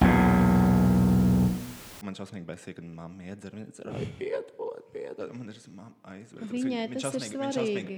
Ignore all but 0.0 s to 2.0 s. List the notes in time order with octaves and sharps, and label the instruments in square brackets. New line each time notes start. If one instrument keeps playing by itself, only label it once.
[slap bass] B1 E2 A#2